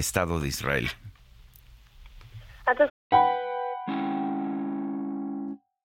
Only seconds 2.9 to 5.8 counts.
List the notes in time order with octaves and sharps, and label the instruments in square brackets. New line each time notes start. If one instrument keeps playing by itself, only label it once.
[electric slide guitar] B4 [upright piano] F#5 G5 B5
[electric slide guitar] G#3 C#4 E4